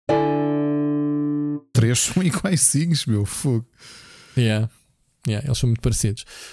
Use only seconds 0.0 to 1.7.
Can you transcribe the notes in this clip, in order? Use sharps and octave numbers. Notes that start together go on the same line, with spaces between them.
D3 D4 E4 G#5